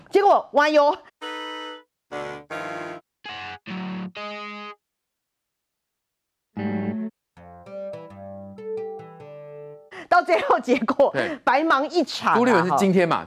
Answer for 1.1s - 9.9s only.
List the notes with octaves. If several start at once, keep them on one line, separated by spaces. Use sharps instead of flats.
D#4 A4 B4
D2 B2 D3
G2 D#3 F3 E4 F4
G#4 F#5
A2 F#3
G#4 D#5
G#2 F#3 G3 A3
F2
G3
E3
G2
A4
G4
E3
D3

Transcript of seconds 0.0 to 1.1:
结果哇哟，